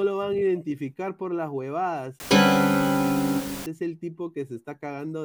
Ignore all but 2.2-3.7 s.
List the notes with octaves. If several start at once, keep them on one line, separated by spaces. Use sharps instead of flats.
D3 G3 C4 C#4 B4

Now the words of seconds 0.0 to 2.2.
lo van a identificar por las huevadas.